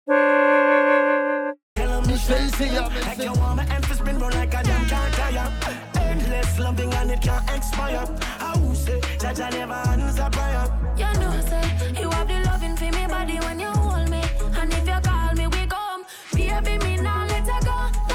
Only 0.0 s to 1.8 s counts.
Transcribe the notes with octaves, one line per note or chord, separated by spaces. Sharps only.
D4 C5 C#5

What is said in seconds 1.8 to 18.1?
Tell a mission singer Like you want my hand to spin round like a jam car tire Endless loving and it can't expire How say Jaja never answer prayer You know, say you have the loving for me body when you hold me, and if you call me, we come. Baby, me now let her go.